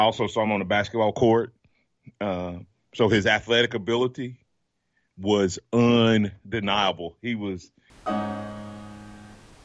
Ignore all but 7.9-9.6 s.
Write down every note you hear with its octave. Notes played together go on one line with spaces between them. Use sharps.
G#2 C#4 D#4 F#5 D#6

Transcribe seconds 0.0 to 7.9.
also saw him on the basketball court. Uh, so his athletic ability was undeniable. He was